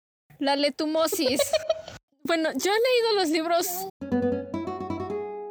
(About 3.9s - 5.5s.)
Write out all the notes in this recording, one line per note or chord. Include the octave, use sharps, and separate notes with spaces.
C#4
B3
B3
C#4
E4
F#4
F#4
E4
F#4
G#4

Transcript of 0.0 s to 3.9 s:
La letumosis. bueno, yo he leído los libros